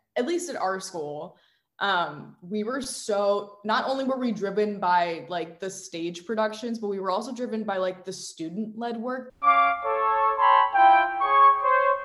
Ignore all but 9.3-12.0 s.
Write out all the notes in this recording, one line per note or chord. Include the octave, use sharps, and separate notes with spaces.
C#4 F5 D6
A4 C#5
C#5 G5 A5 B5 C6
E4 F4 G5
G#4 C#5 C#6
C5 C#5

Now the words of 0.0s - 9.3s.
at least at our school. um, we were so not only were we driven by like the stage productions, but we were also driven by like the student led work.